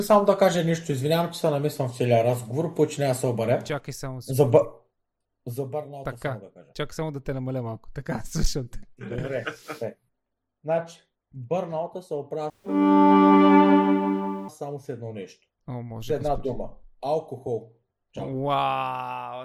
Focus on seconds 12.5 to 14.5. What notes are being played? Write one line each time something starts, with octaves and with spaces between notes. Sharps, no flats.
G3 D4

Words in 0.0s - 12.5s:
само да кажа нещо? Извинявам, че се намесвам в целия разговор, по че няма да се обаря. Чакай само. За, бър... За бърнаута Така. само да кажа. Чакай само да те намаля малко. Така, слушам те. Добре. Значи, бърнаута се оправя